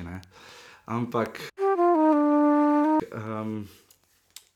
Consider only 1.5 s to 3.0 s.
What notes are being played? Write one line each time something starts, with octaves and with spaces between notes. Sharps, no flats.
G4
F4
D#4
D4
D#4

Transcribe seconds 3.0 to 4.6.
Um,